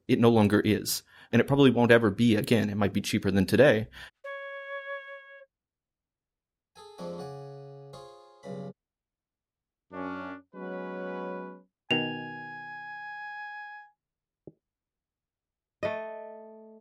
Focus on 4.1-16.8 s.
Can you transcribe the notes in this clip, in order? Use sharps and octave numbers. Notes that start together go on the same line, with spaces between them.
C#5
G#4 A4 G#5
F2 G#2 F3 C4 D4 G#5
C#3 F#5 G#5 D6
F4 G#4 C5 C#5
B1 G2 C#3 B5
F#2 C#4 D4
F#3 G#3 B3 C#4 B4
B2 D#3 G#5 F7
A3 D#5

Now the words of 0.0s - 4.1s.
It no longer is. And it probably won't ever be again. It might be cheaper than today,